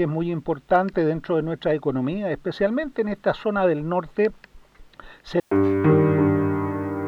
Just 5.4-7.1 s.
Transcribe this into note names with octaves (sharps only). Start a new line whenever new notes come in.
G2
D#3 G3
G2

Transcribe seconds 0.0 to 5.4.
es muy importante dentro de nuestra economía, especialmente en esta zona del norte, se